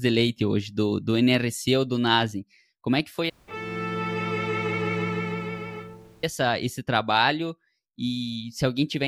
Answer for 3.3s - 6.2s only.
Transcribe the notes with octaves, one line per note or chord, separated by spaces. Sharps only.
A2 F3 A4